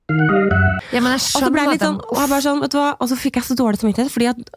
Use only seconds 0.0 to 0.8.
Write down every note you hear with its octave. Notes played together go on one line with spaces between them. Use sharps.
D#3 F5
F#5
G3 D#5 F5
F#2 E5 F#5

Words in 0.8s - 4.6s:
Ja, men jeg Og så ble skjønner jeg litt sånn, og jeg bare sånn, vet du hva, og så fikk jeg så dårlig samvittighet, fordi at